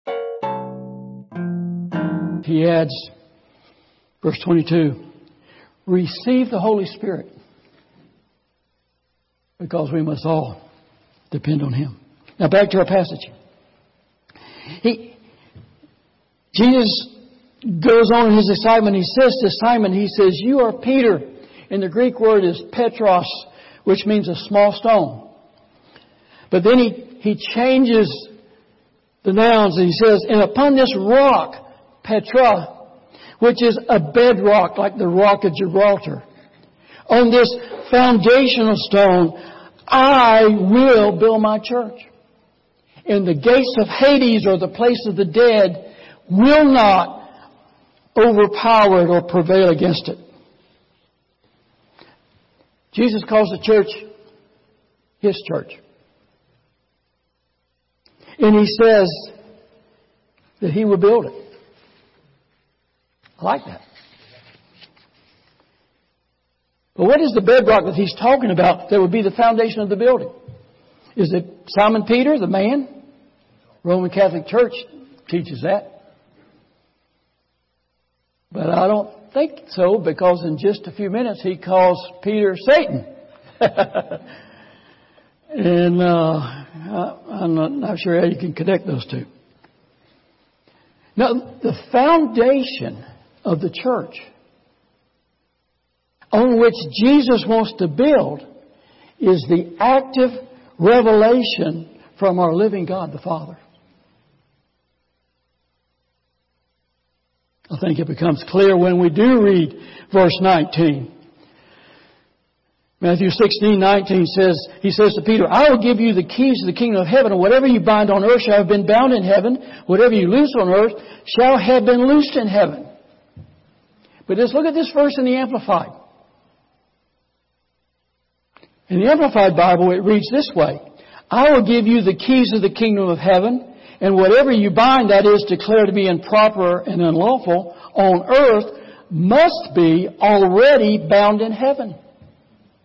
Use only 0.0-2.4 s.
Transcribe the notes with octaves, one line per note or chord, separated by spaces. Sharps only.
A#4 C#5 F5 F#5
C2 A4 C#5 A5
A2 F3
G2 E3 F3 A3 D#4 F4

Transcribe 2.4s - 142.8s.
he adds, verse 22, receive the Holy Spirit. Because we must all depend on Him. Now back to our passage. He, Jesus goes on in his excitement. He says to Simon, he says, you are Peter. And the Greek word is Petros, which means a small stone. But then he, he changes the nouns and he says, and upon this rock, Petra, which is a bedrock like the rock of Gibraltar, on this foundational stone, I will build my church and the gates of Hades or the place of the dead will not overpower it or prevail against it. Jesus calls the church His church. And He says that He will build it. I like that. But what is the bedrock that He's talking about that would be the foundation of the building? Is it Simon Peter, the man? Roman Catholic Church teaches that. But I don't think so because in just a few minutes he calls Peter Satan. and uh, I'm not, not sure how you can connect those two. Now, the foundation of the church on which Jesus wants to build is the active revelation from our living God the Father. I think it becomes clear when we do read verse 19. Matthew 16, 19 says, he says to Peter, I will give you the keys to the kingdom of heaven, and whatever you bind on earth shall have been bound in heaven, whatever you loose on earth shall have been loosed in heaven. But let's look at this verse in the Amplified. In the Amplified Bible, it reads this way, I will give you the keys of the kingdom of heaven, and whatever you bind, that is declared to be improper and unlawful on earth, must be already bound in heaven.